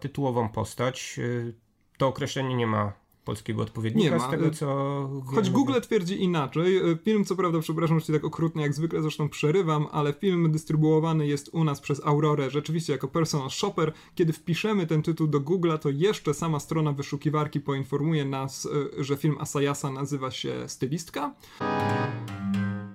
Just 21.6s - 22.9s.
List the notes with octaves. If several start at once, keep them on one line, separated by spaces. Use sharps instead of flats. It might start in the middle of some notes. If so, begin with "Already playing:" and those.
Already playing: G2 C#3 G3 B3 D#4 G#4
G#2
A#2
G2
G#2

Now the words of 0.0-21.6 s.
tytułową postać. to określenie nie ma polskiego odpowiednika nie ma. z tego, co Choć Google twierdzi inaczej. Film, co prawda, przepraszam, że ci tak okrutnie jak zwykle, zresztą przerywam, ale film dystrybuowany jest u nas przez Aurorę rzeczywiście jako personal shopper. Kiedy wpiszemy ten tytuł do Google'a, to jeszcze sama strona wyszukiwarki poinformuje nas, e, że film Asayasa nazywa się Stylistka,